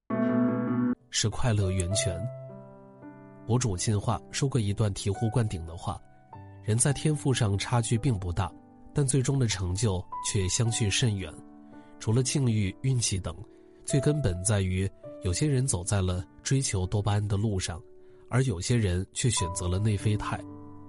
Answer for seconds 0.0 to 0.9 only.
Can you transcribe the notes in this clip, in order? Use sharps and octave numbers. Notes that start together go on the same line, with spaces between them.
B2 A3
B2
B2
B2